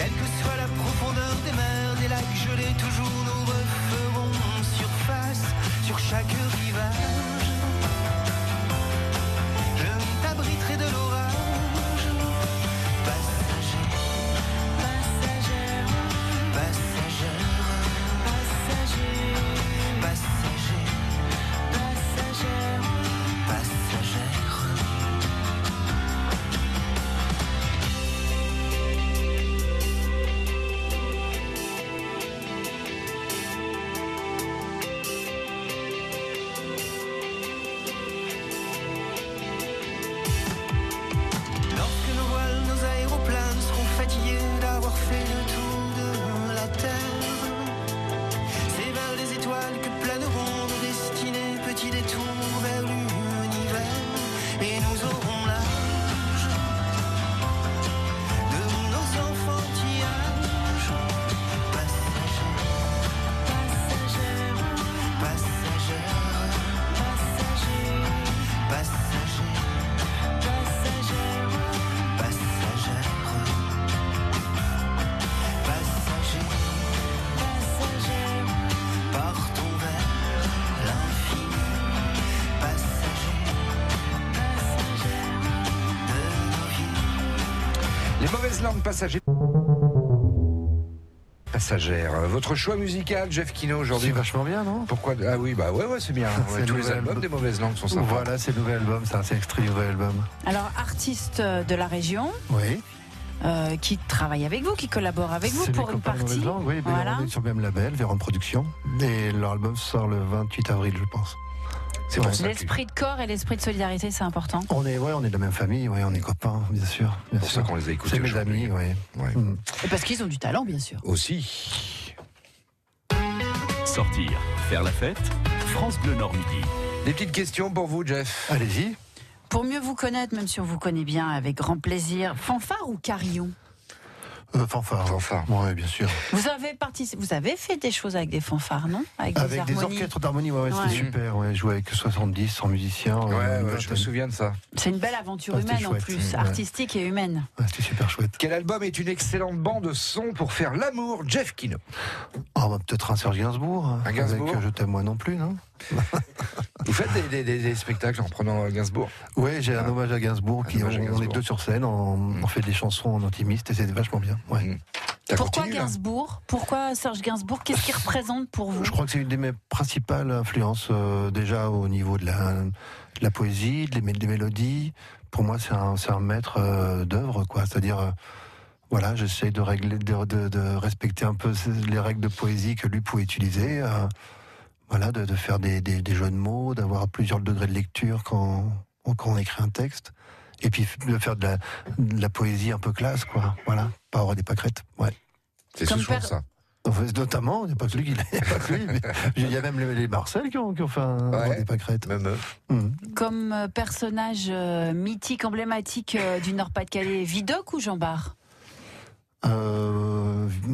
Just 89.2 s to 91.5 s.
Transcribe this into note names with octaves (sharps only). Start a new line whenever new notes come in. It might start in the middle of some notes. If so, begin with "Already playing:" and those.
C#3
D3
D#3
D3
D3
C3
B2
F2
E2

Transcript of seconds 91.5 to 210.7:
passagers passagères. Votre choix musical, Jeff Kino aujourd'hui. C'est vachement bien, non? Pourquoi Ah oui, bah ouais, ouais, c'est bien. C'est Ouais, tous les albums album. des mauvaises langues sont sympas. Voilà, c'est le nouvel album, ça, c'est extrait du nouvel album. Alors, artiste de la région, Oui. euh, qui travaille avec vous, qui collabore avec vous pour une partie. Mauvaise Langue, oui, voilà. on est sur le même label, Véron Production. Et leur album sort le 28 avril, je pense. C'est Ouais. L'esprit de corps et l'esprit de solidarité, c'est important. On est, ouais, on est de la même famille, ouais, on est copains, bien sûr. Bien pour sûr. ça qu'on les a écoutés C'est mes amis, ouais. Ouais. Mm. Et parce qu'ils ont du talent, bien sûr. Aussi. Sortir, faire la fête, France Bleu Nord Midi. Des petites questions pour vous, Jeff. Allez-y. Pour mieux vous connaître, même si on vous connaît bien, avec grand plaisir, fanfare ou carillon? Euh, fanfare. Fanfare. Ouais, bien sûr. Vous avez participé, vous avez fait des choses avec des fanfares, non? Avec des Avec des orchestres d'harmonie, ouais, ouais, Ouais. c'était super. Ouais, jouer avec 70, 100 musiciens. Ouais, euh, je me souviens de ça. C'est une belle aventure Ah, humaine en plus, ouais. artistique et humaine. Ouais, c'était super chouette. Quel album est une excellente bande son pour faire l'amour, Jeff Kino? Ah, bah, peut-être un Serge Gainsbourg. hein, Un Gainsbourg Avec euh, Je t'aime moi non plus, non? Vous faites des, des- des- des spectacles en prenant Gainsbourg Oui, j'ai un hommage à Gainsbourg. Qui, hommage à on, est deux sur scène, on, on fait des chansons en intimiste et c'est vachement bien. Ouais. Ça Pourquoi continue, Gainsbourg? Pourquoi Serge Gainsbourg? Qu'est-ce qu'il représente pour vous? Je crois que c'est une de mes principales influences, euh, déjà au niveau de la, de la poésie, des, mé- des mélodies. Pour moi, c'est un, maître euh, d'œuvre, quoi. C'est-à-dire, euh, voilà, j'essaie de de, de, de respecter un peu les règles de poésie que lui pouvait utiliser. Voilà, de, de faire des, des, des jeux de mots, d'avoir plusieurs degrés de lecture quand, quand on écrit un texte. Et puis de faire de la, de la poésie un peu classe, quoi. Voilà, pas avoir des pâquerettes. Ouais. C'est per- ça. Notamment, il n'y a pas que lui qui l'a- il y a pas que lui, mais il y a même les, les Marcel qui ont, qui ont fait un, Ouais. des pâquerettes. Même eux. Mhm. Comme euh, personnage euh, mythique, emblématique euh, du Nord-Pas-de-Calais, Vidocq ou Jean Bart? Euh,